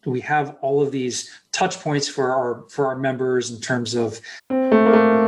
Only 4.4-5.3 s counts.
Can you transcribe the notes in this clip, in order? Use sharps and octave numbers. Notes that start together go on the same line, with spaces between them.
C4
A3
A#3
A3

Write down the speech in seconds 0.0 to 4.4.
We have all of these touch points for our for our members in terms of